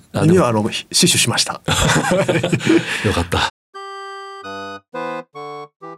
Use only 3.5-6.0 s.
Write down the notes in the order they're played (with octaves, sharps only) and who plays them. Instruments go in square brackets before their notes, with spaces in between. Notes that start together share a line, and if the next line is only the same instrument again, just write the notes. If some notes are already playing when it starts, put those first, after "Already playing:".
[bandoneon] G4 G6
G2 D#6 F#6
E3 B3 B4 C5
D3 C#6
E3 G4